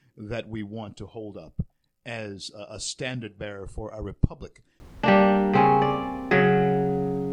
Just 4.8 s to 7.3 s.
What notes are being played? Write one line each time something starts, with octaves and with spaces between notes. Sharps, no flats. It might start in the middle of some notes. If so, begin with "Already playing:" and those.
G3 A#3 D4
C#3 C4 C#4
D5
C#3 F#3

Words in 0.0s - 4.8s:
that we want to hold up as a, a standard bearer for our republic